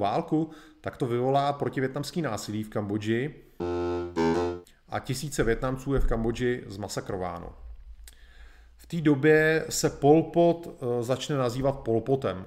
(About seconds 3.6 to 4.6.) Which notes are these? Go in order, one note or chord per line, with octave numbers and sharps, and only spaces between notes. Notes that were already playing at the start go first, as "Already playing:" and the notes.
Already playing: F2
E2
F2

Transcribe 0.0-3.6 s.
válku, tak to vyvolá protivětnamský násilí v Kambodži